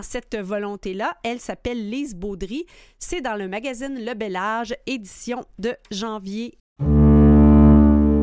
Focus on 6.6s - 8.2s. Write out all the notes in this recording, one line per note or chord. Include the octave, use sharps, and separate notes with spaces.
D2 D3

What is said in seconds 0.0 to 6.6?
cette volonté-là. Elle s'appelle Lise Baudry. C'est dans le magazine Le Bel Âge, édition de janvier